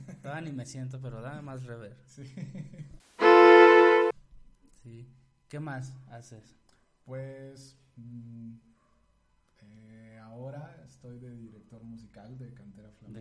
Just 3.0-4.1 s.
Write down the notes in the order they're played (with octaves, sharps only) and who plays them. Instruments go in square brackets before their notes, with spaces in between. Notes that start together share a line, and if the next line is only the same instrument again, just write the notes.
[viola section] F4 [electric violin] A4 B4